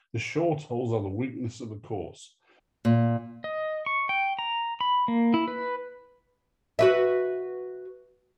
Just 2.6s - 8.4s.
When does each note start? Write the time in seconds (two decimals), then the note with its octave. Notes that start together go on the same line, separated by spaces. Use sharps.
2.85 A#2
3.44 D#5
3.86 C#6
4.09 G5
4.39 A#5
4.81 B5
5.08 A#3
5.34 E4
5.48 B4
6.79 F#4 B4 E5